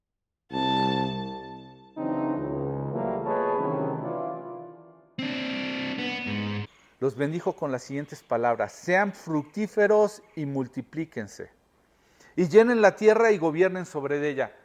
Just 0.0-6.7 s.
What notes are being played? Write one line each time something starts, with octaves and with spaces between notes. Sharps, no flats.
C2 A5
C#3 E3 F#3 C4 D4 D#4
C#2
E3 F#3 G3 A3 A#3 F4
B3 G#4 B4 C#5 D#5 A5
C3 D#3 E3 F#3 A3 C#4
E3 E4 F4 D5
C4 D4
B3
G#2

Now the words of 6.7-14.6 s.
los bendijo con las siguientes palabras, sean fructíferos y multiplíquense, y llenen la tierra y gobiernen sobre ella.